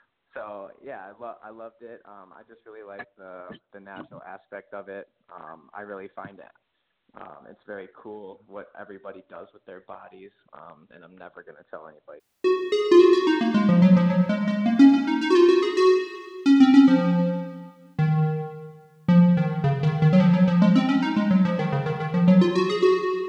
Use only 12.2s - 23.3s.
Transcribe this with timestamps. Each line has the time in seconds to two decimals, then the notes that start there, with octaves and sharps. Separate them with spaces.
12.44 F#4
12.72 G#4
12.91 F4
12.99 F#4
13.13 F#4
13.27 D#4
13.41 A#3
13.54 G#3
13.69 F3
13.82 F#3
13.96 F3
14.10 F#3
14.29 G#3
14.47 G#3
14.66 A#3
14.79 C#4
14.94 C#4
15.07 D#4
15.21 D#4
15.30 F#4
15.35 F4
15.49 F#4
15.62 G#4
15.77 F#4
16.46 C#4
16.60 C4
16.74 C#4
16.88 F3
17.99 D#3
19.08 F3
19.37 D#3
19.64 C#3
19.83 D#3
20.02 D#3
20.13 F#3
20.20 F3
20.33 F#3
20.48 F3
20.62 G#3
20.75 C4
20.89 C#4
21.02 D#4
21.16 G#3
21.31 F#3
21.45 F3
21.59 D#3
21.72 C#3
21.86 D#3
22.00 D#3
22.14 F3
22.28 F#3
22.41 F4
22.55 F#4
22.70 G#4
22.82 F#4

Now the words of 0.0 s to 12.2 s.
So yeah, I love I loved it. Um, I just really like the the natural aspect of it. Um, I really find it um, it's very cool what everybody does with their bodies, um, and I'm never going to tell anybody